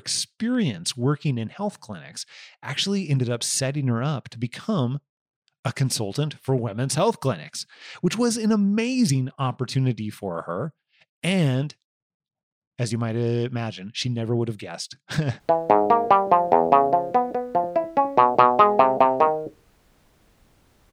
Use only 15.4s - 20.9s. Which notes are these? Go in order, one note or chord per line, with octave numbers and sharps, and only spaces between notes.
E3
G#2
A#3
G3
F3
E2
C#3
F3
B3
B3
F3
E4
C#4
B2
B2
G#3
C3
C3
D#3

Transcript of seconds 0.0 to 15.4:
experience working in health clinics actually ended up setting her up to become a consultant for women's health clinics, which was an amazing opportunity for her and as you might imagine, she never would have guessed,